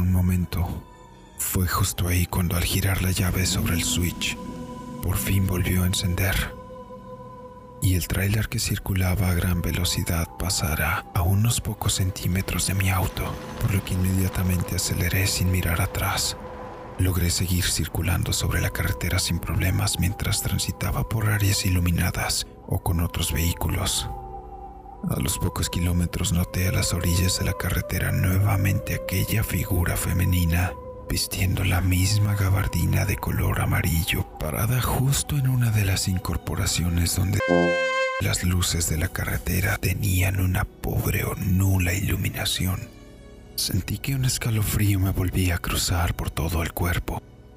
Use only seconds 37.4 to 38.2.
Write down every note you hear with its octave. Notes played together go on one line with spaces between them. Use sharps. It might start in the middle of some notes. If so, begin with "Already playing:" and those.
Already playing: C5
F2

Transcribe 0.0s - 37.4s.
un momento. Fue justo ahí cuando al girar la llave sobre el switch, por fin volvió a encender. Y el tráiler que circulaba a gran velocidad pasara a unos pocos centímetros de mi auto, por lo que inmediatamente aceleré sin mirar atrás. Logré seguir circulando sobre la carretera sin problemas mientras transitaba por áreas iluminadas o con otros vehículos. A los pocos kilómetros noté a las orillas de la carretera nuevamente aquella figura femenina, vistiendo la misma gabardina de color amarillo, parada justo en una de las incorporaciones donde